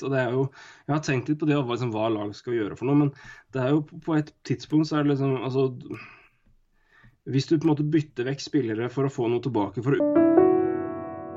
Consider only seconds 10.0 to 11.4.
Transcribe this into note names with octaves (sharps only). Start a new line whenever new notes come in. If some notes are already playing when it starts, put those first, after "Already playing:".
Already playing: D4
E4
F#4